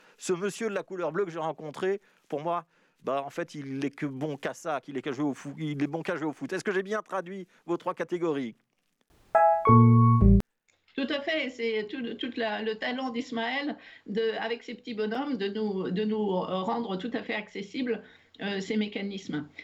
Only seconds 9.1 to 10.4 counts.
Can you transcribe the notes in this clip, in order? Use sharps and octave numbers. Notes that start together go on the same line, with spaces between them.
E5 G#5
A#2 A4 C#6
A1 G3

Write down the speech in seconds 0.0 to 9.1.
ce monsieur de la couleur bleue que j'ai rencontré, pour moi, bah, en fait, il n'est que bon qu'à ça, qu'il est, qu'à jouer au foot. Il est bon qu'à jouer au foot. Est-ce que j'ai bien traduit vos trois catégories?